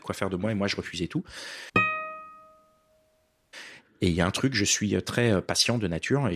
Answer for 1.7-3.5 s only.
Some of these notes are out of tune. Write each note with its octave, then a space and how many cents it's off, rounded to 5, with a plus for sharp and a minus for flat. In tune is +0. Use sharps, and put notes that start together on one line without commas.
D#5 +15